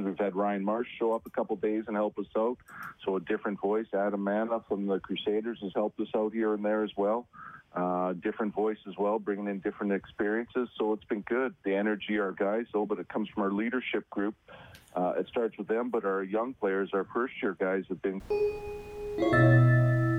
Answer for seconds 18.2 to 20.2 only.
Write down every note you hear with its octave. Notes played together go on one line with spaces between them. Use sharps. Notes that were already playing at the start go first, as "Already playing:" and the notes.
G#4
E4 F4 C#5
B2 E4 D#5 E6 A6